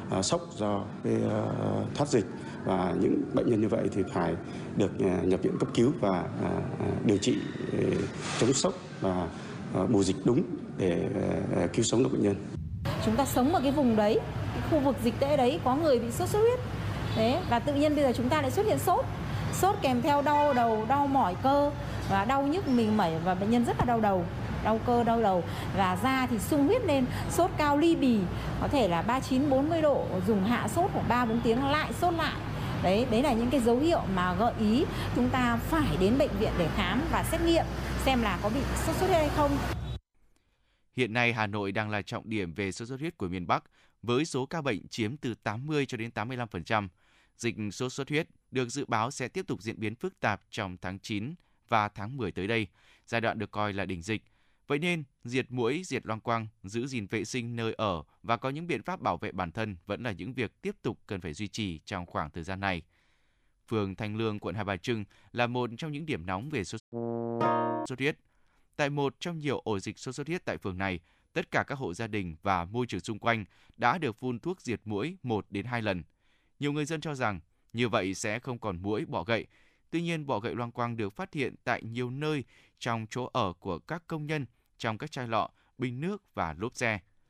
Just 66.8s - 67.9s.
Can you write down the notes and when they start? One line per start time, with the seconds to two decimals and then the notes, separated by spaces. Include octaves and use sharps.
66.94 A#2
67.41 D#4 F4 C#5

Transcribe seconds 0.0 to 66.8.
uh, sốc do cái, uh, thoát dịch. Và những bệnh nhân như vậy thì phải được uh, nhập viện cấp cứu và uh, điều trị uh, chống sốc và uh, bù dịch đúng để uh, cứu sống được bệnh nhân. Chúng ta sống ở cái vùng đấy cái khu vực dịch tễ đấy có người bị sốt xuất huyết. Đấy và tự nhiên bây giờ chúng ta lại xuất hiện sốt sốt kèm theo đau đầu, đau mỏi cơ và đau nhức mình mẩy và bệnh nhân rất là đau đầu, đau cơ, đau đầu. Và da thì sung huyết lên, sốt cao ly bì, có thể là 39 40 độ, dùng hạ sốt khoảng 3 4 tiếng lại, sốt lại. Đấy đấy là những cái dấu hiệu mà gợi ý chúng ta phải đến bệnh viện để khám và xét nghiệm xem là có bị sốt xuất huyết hay không. Hiện nay Hà Nội đang là trọng điểm về sốt xuất huyết của miền Bắc với số ca bệnh chiếm từ 80 cho đến 85%. Dịch sốt xuất huyết được dự báo sẽ tiếp tục diễn biến phức tạp trong tháng 9 và tháng 10 tới đây, giai đoạn được coi là đỉnh dịch. Vậy nên, diệt mũi, diệt loang quang, giữ gìn vệ sinh nơi ở và có những biện pháp bảo vệ bản thân vẫn là những việc tiếp tục cần phải duy trì trong khoảng thời gian này. Phường Thanh Lương, quận Hai Bà Trưng là một trong những điểm nóng về sốt